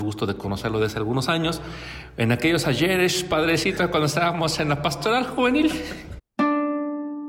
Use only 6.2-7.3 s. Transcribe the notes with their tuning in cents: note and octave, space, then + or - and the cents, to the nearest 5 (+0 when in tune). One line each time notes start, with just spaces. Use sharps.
D4 +0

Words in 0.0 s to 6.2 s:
el gusto de conocerlo desde algunos años. En aquellos ayeres, padrecito, cuando estábamos en la pastoral juvenil.